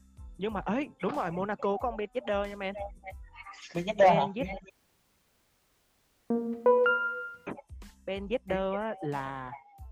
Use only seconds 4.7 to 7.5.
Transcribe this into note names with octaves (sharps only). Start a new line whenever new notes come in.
A#3
B4
F6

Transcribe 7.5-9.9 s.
Ben Yedder là